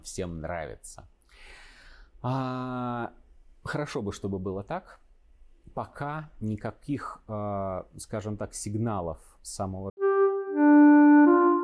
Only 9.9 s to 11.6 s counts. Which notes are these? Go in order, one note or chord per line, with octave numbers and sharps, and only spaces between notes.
G4
D4
F4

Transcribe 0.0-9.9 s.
всем нравится. А, хорошо бы, чтобы было так пока никаких, э, скажем так, сигналов с самого